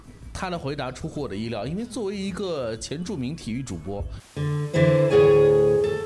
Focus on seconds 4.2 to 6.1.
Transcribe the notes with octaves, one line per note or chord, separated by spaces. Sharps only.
D3
D3 E3 E4 B4 C5
D2 A2 E3 G#4 C#5 G#5
A4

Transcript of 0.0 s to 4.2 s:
他的回答出乎我的意料，因为作为一个前著名体育主播，